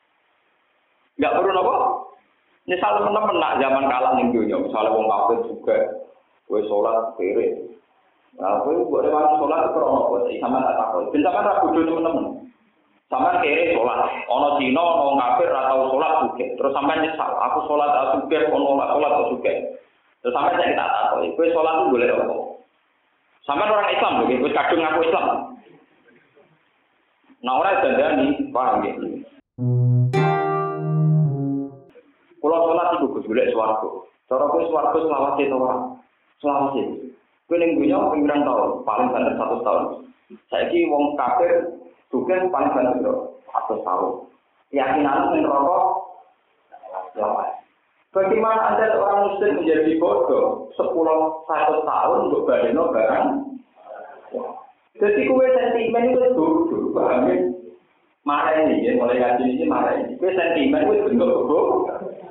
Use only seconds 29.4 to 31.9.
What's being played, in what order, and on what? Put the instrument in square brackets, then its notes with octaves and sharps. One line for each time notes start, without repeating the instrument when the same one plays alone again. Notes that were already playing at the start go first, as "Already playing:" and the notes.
[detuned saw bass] B2
[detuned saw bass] D#3 [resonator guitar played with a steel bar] F3 G4
[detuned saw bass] C#3